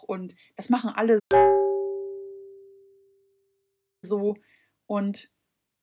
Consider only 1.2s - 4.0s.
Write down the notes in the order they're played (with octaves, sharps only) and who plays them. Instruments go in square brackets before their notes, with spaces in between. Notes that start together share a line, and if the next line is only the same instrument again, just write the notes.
[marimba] G4 C#5 G#5